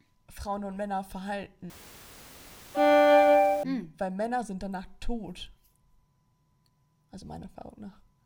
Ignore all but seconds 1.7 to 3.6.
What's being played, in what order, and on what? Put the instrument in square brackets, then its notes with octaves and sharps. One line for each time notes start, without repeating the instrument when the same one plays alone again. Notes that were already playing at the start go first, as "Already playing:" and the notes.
[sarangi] D4 [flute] G5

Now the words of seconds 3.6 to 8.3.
Hm. Weil Männer sind danach tot. Also meiner Erfahrung nach.